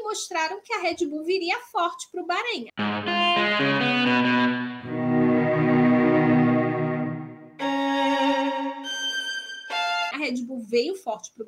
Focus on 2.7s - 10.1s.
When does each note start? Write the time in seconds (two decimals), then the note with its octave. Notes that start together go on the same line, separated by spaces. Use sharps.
2.79 G#2
3.08 F4
3.36 G#3
3.59 C#3
3.81 B3
4.06 B2
4.25 B2
4.83 B2 D#3
7.59 C#4 A#5
8.84 G6
9.70 F5 A5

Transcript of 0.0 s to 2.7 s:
mostraram que a Red Bull viria forte para o Bahrein.